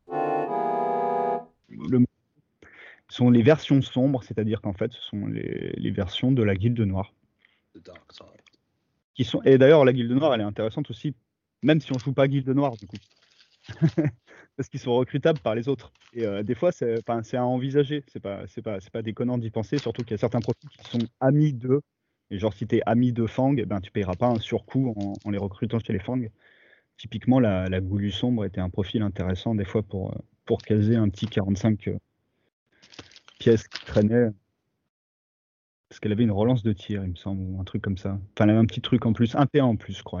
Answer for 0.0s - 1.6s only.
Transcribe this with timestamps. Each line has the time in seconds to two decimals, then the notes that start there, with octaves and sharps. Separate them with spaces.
0.10 D3 D#3 C4 F4 F#4 A4
0.47 E3 G3 A#3 B3 E4 G#4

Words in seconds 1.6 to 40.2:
le ce sont les versions sombres, c'est-à-dire qu'en fait, ce sont les, les versions de la Guilde Noire The Dark Side. Qui sont et d'ailleurs la guilde noire elle est intéressante aussi même si on joue pas guilde noire du coup. Parce qu'ils sont recrutables par les autres. Et euh, des fois c'est c'est à envisager. C'est pas c'est pas c'est pas déconnant d'y penser surtout qu'il y a certains profils qui sont amis d'eux. Et genre si t'es ami de Fang eh ben tu payeras pas un surcoût en, les recrutant chez les Fang. Typiquement la, la goulue sombre était un profil intéressant des fois pour pour caser un petit 45 euh, pièces qui traînait parce qu'elle avait une relance de tir, il me semble, ou un truc comme ça. Enfin, elle avait un petit truc en plus, un P1 en plus, je crois.